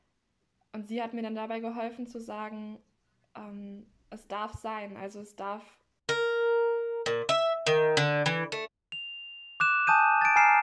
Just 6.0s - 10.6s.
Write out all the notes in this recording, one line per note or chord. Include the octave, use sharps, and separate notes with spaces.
A#4
A#2
E5
D#3
D3
E3
A3
F7
D6 F#6 E7
G#5 A5 D#6 G6 D#7
A6 D7
G#5 A#5 F6 C7 D7 E7